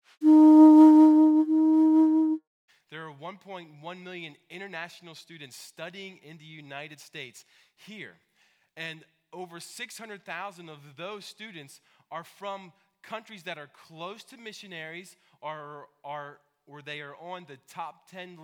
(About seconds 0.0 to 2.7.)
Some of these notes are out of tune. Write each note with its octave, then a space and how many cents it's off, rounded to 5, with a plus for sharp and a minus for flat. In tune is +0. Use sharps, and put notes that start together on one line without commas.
D#4 -10
D#4 +20